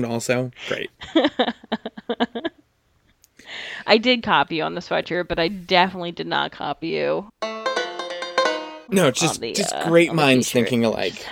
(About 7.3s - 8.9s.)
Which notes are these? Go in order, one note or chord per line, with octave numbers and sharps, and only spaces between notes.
A3
C5
F3 B4
C5
F3
C5
C5
D#4 B4